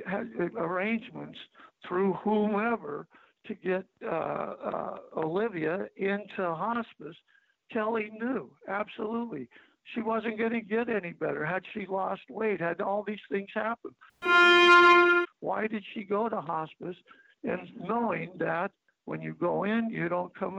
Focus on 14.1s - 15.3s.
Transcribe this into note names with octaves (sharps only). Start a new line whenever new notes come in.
F4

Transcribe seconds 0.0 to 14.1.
arrangements through whomever to get uh, uh, Olivia into hospice, Kelly knew absolutely she wasn't going to get any better. Had she lost weight, had all these things happen,